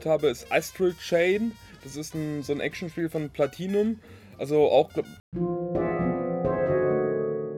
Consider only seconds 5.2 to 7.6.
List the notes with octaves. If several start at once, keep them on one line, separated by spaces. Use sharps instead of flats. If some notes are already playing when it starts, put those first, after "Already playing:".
E3 F3 F4
F4 G#4 D5 E5 F#5
F3 B3 C4
D3 G#4 C5 C#5 E5
D3 D#3 F#4 C#5 D#5
A3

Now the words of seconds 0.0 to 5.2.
habe, ist Astral Chain. Das ist ein, so ein Actionspiel von Platinum. Also auch,